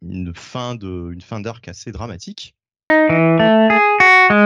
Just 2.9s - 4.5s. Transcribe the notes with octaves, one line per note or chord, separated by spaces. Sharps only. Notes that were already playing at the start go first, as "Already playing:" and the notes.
Already playing: D#4
E3
A3
G#4
F#4
G#3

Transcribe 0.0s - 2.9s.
fin une fin d'arc assez dramatique.